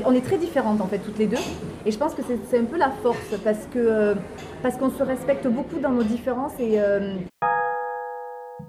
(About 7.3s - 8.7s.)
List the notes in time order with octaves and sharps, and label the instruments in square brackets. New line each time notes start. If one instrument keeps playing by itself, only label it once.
[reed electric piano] B4 F5 G#5 A#5 D#6 G#6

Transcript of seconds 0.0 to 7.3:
On est très différentes en fait toutes les deux, et je pense que c'est un peu la force parce euh, parce qu'on se respecte beaucoup dans nos différences et, euh,